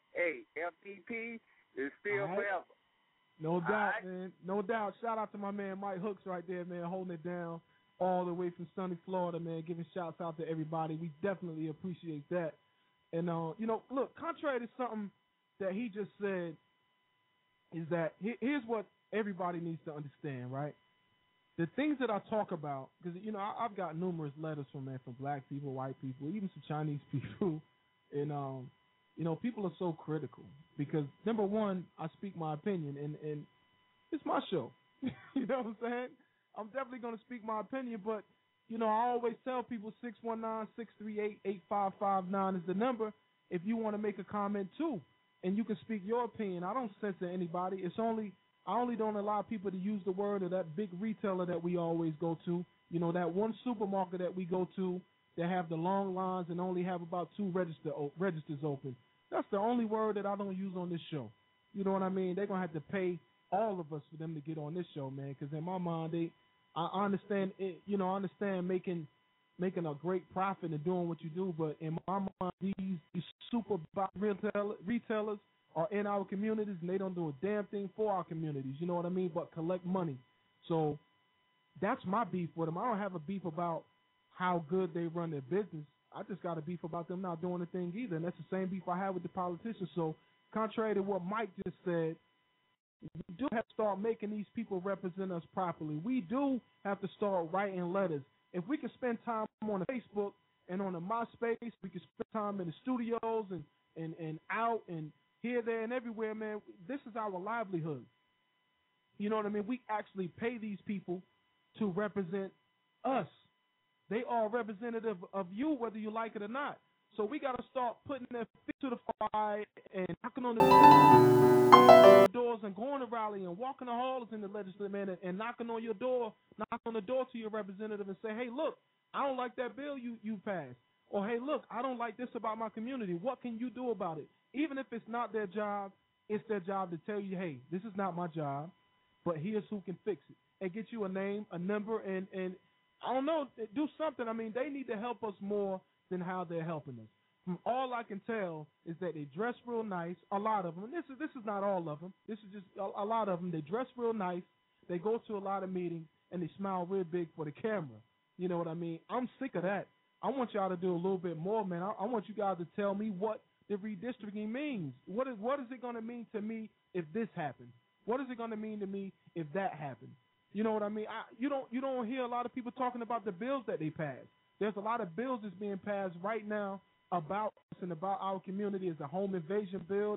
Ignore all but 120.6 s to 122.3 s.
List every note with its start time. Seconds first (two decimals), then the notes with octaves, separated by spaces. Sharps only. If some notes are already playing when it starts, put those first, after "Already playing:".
Already playing: E2 G3 C4 A5
120.71 B5
120.80 D3 A5
120.91 B5
121.11 B2
121.42 B2
121.72 B3 C6
121.89 E5
122.03 G3 D5